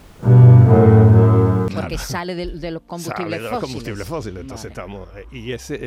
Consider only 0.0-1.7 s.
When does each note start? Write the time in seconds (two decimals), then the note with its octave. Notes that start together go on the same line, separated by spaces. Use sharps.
0.22 G2 B2
0.66 F#2 A2
1.11 F#2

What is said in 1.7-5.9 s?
porque claro. sale de, de los combustibles Sale de los fósiles. combustibles fósiles. Entonces Vale. estamos. eh, Y ese,